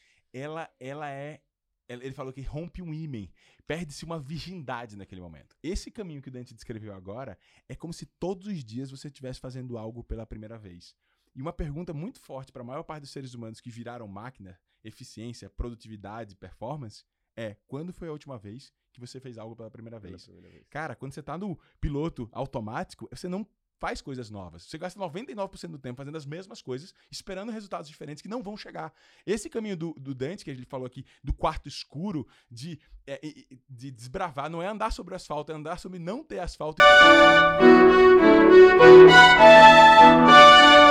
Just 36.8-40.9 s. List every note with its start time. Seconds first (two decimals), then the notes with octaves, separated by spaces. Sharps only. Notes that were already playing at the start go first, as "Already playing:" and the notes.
Already playing: D5 F#5
37.00 E3 D4
37.60 F#3 B3 E4 F#4
37.90 F#4
38.19 F#3 A3 D4 E4
38.50 F#4
38.79 E3 D4 F#4 B4
39.09 F#5 B5
39.39 E3 B3 D4 E5 A5
39.99 E3 B3 D4
40.29 D5 F#5
40.59 D4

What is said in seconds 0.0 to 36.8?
ela, ela é. Ele falou que rompe um ímen, perde-se uma virgindade naquele momento. Esse caminho que o Dante descreveu agora é como se todos os dias você estivesse fazendo algo pela primeira vez. E uma pergunta muito forte para a maior parte dos seres humanos que viraram máquina, eficiência, produtividade, performance, é quando foi a última vez que você fez algo pela primeira vez? Cara, quando você tá no piloto automático, você não faz coisas novas. Você gasta 99% do tempo fazendo as mesmas coisas, esperando resultados diferentes que não vão chegar. Esse caminho do, do Dante, que ele falou aqui, do quarto escuro, de, é, e- e- de desbravar, não é andar sobre o asfalto, é andar sobre não ter asfalto